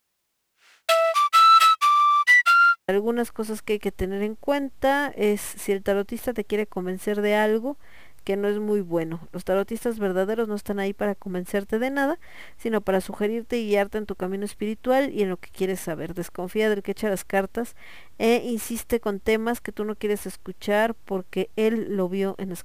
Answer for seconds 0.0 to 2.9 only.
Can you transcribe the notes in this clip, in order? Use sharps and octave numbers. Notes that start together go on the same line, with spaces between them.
E5
D6
E6
E6
D6
B6
F6